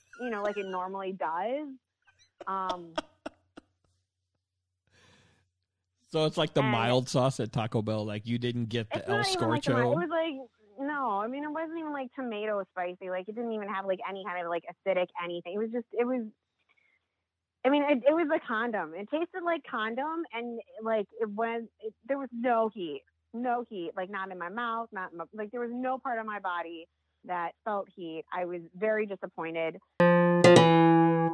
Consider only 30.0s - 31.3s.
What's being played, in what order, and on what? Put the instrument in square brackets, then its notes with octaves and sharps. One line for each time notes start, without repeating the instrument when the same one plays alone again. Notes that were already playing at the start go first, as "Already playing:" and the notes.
Already playing: [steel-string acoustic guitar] F3
F3
E3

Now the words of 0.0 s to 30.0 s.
you know like it normally does um So it's like the mild sauce at Taco Bell. Like you didn't get the El even like. Scorcho. It was like no. I mean, it wasn't even like tomato spicy. Like it didn't even have like any kind of like acidic anything. It was just it was. I mean, it, it was a condom. It tasted like condom, and like it went. It, there was no heat, no heat. Like not in my mouth, not my, like there was no part of my body that felt heat. I was very disappointed,